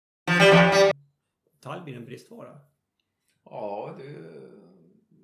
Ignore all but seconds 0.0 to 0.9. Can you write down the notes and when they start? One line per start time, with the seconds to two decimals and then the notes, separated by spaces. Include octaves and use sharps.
0.27 F3
0.40 G3
0.51 F2 F3
0.72 G3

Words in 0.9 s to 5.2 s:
tall blir en bristvara. Ja, det,